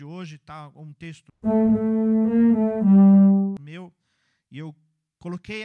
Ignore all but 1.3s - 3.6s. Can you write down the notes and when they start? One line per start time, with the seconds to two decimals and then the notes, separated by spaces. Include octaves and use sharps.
1.44 A3
1.71 A3
2.28 A#3
2.56 A3
2.85 G3